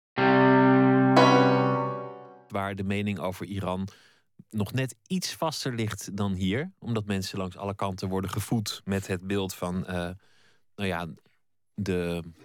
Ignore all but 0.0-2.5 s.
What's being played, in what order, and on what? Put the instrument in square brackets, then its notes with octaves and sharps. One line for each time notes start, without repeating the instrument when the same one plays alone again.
[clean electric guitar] C3 G3
[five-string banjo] C#4 F#4 B4